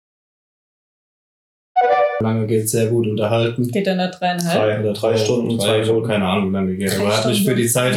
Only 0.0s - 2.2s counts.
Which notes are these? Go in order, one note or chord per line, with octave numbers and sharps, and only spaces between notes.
F#5
B4
D5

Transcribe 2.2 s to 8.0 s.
lange geht sehr gut unterhalten. Geht dann nicht dreieinhalb? Drei, Oder drei Stunden, zwei Minuten. keine Ahnung, wie lange geht, Drei aber er hat mich Stunden. für die Zeit